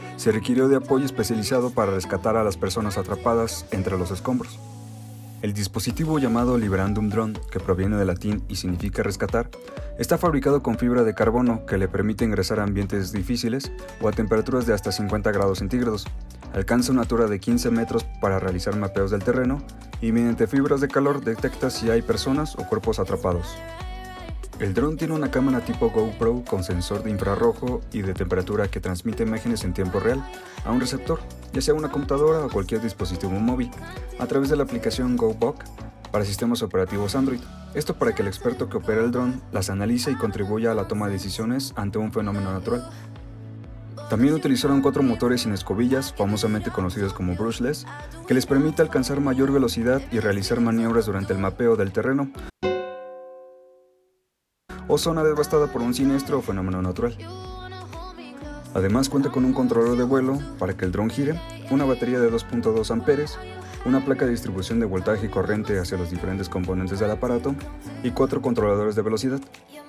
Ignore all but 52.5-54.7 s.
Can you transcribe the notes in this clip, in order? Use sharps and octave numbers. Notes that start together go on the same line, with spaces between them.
F#4 C5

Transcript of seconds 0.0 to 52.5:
se requirió de apoyo especializado para rescatar a las personas atrapadas entre los escombros. El dispositivo llamado Liberandum Drone, que proviene del latín y significa rescatar, está fabricado con fibra de carbono que le permite ingresar a ambientes difíciles o a temperaturas de hasta 50 grados centígrados. Alcanza una altura de 15 metros para realizar mapeos del terreno y mediante fibras de calor detecta si hay personas o cuerpos atrapados. El dron tiene una cámara tipo GoPro con sensor de infrarrojo y de temperatura que transmite imágenes en tiempo real a un receptor, ya sea una computadora o cualquier dispositivo móvil, a través de la aplicación GoBook para sistemas operativos Android. Esto para que el experto que opera el dron las analice y contribuya a la toma de decisiones ante un fenómeno natural. También utilizaron cuatro motores sin escobillas, famosamente conocidos como brushless, que les permite alcanzar mayor velocidad y realizar maniobras durante el mapeo del terreno